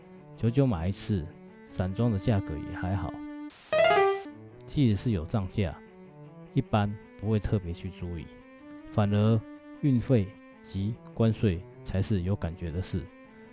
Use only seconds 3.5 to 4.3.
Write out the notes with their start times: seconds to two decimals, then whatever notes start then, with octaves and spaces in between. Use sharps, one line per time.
3.73 D#5
3.78 E5
3.84 F5
3.90 G#4
3.96 G4